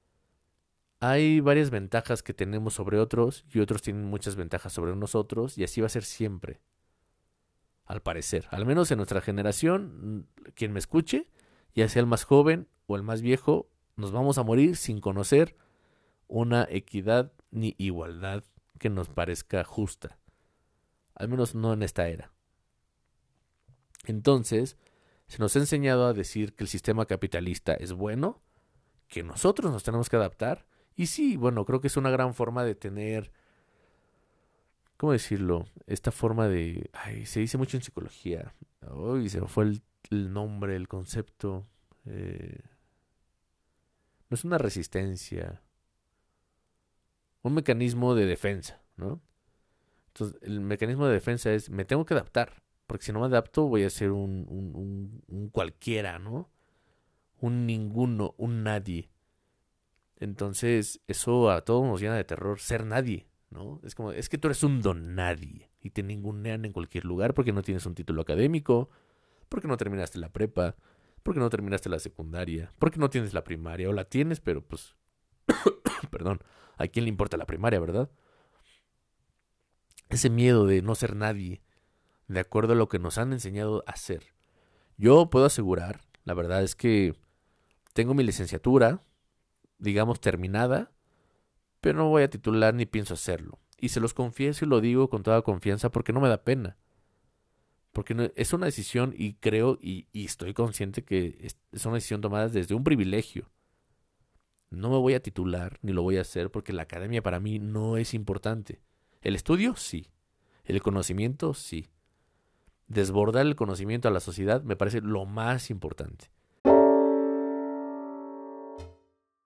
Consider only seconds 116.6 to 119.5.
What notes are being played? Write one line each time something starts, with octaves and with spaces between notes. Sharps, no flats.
C#4 G4 A4 D5 E5 A#5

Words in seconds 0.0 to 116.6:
Hay varias ventajas que tenemos sobre otros y otros tienen muchas ventajas sobre nosotros y así va a ser siempre. Al parecer, al menos en nuestra generación, quien me escuche ya sea el más joven o el más viejo, nos vamos a morir sin conocer una equidad ni igualdad que nos parezca justa. Al menos no en esta era. Entonces, se nos ha enseñado a decir que el sistema capitalista es bueno, que nosotros nos tenemos que adaptar. Y sí, bueno, creo que es una gran forma de tener, ¿cómo decirlo? Esta forma de... Ay, se dice mucho en psicología. Uy, se fue el nombre, el concepto. Eh, no es una resistencia. Un mecanismo de defensa, ¿no? Entonces, el mecanismo de defensa es, me tengo que adaptar, porque si no me adapto voy a ser un, un, cualquiera, ¿no? Un ninguno, un nadie. Entonces, eso a todos nos llena de terror, ser nadie, ¿no? Es como, es que tú eres un don nadie y te ningunean en cualquier lugar porque no tienes un título académico, porque no terminaste la prepa, porque no terminaste la secundaria, porque no tienes la primaria, o la tienes, pero pues, perdón, ¿a quién le importa la primaria, verdad? Ese miedo de no ser nadie, de acuerdo a lo que nos han enseñado a ser. Yo puedo asegurar, la verdad es que tengo mi licenciatura, digamos, terminada, pero no voy a titular ni pienso hacerlo. Y se los confieso y lo digo con toda confianza porque no me da pena. Porque es una decisión y creo y, estoy consciente que es, una decisión tomada desde un privilegio. No me voy a titular ni lo voy a hacer porque la academia para mí no es importante. El estudio sí. El conocimiento sí. Desbordar el conocimiento a la sociedad me parece lo más importante.